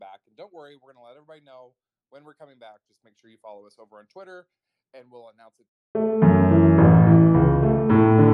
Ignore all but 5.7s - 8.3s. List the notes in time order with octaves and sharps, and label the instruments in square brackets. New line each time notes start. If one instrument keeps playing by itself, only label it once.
[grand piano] A3
F#2
E3
A1
E3
C#2
A3
A2
D3